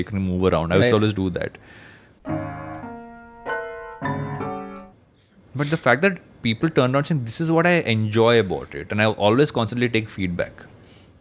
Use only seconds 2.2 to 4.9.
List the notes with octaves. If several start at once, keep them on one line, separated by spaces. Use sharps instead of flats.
D#2 G#2 C#4 D#5
A#3
A#4 B4 E5 A5 C6 F#6
G#1 D2 C#3 G#3 B5 A6
G3 C#4 G4 A4 F#5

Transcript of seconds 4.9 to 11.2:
But the fact that people turned out saying this is what I enjoy about it, and I always constantly take feedback.